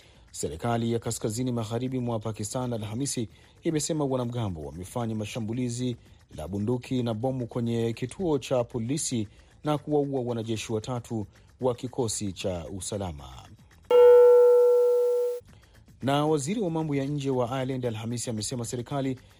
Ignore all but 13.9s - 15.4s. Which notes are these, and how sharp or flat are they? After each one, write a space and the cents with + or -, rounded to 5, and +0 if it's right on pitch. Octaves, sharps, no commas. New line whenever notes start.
B4 -25 A5 +0